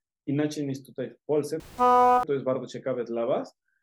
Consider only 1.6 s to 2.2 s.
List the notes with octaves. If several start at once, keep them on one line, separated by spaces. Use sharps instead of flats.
B3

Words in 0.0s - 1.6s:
inaczej niż tutaj w Polsce.